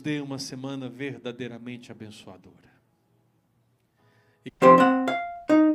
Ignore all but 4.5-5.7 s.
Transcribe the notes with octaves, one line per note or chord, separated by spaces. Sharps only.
F3 C4 G4 C5
C4 F#5
F5
D#4